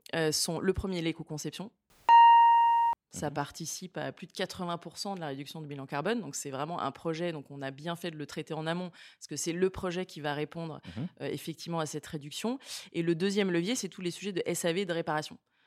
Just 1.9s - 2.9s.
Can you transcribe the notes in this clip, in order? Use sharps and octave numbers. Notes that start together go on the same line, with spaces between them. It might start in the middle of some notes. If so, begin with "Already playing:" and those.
A#5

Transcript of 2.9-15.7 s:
Ça mhm. participe à plus de 80% de la réduction de bilan carbone. Donc c'est vraiment un projet. Donc on a bien fait de le traiter en amont parce que c'est le projet qui va répondre mhm. euh, effectivement à cette réduction. Et le deuxième levier, c'est tous les sujets de SAV de réparation.